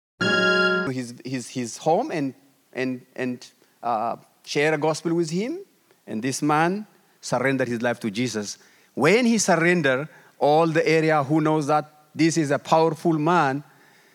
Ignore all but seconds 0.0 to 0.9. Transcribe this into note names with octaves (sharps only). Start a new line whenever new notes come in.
F#3 G#3 F6 G#6